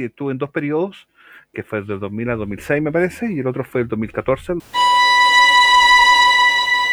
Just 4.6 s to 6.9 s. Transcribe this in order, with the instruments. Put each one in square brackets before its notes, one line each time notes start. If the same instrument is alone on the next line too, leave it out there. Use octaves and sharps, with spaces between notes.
[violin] B5 B6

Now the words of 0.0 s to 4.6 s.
y estuve en dos periodos, que fue del 2000 al 2006 me parece, y el otro fue del 2014 al